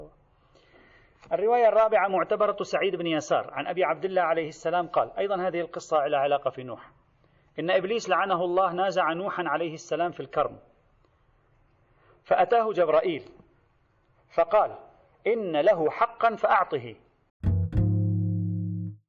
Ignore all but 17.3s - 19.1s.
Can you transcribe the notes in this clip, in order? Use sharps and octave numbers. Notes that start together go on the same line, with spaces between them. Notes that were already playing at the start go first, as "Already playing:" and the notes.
F#2 E3
G#2 F3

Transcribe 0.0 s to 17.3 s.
هو. الرواية الرابعة معتبرة سعيد بن يسار عن أبي عبد الله عليه السلام قال أيضا هذه القصة على علاقة في نوح. إن إبليس لعنه الله نازع نوحا عليه السلام في الكرم. فأتاه جبرائيل فقال إن له حقا فأعطه